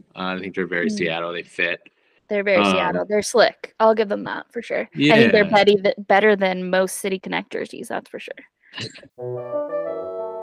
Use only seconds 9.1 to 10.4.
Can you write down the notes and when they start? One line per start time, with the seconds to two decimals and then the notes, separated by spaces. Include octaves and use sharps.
9.19 B2
9.35 B2 D5
9.53 D4
9.69 E3 D5
9.86 F#2 E5
10.02 F#2
10.19 A3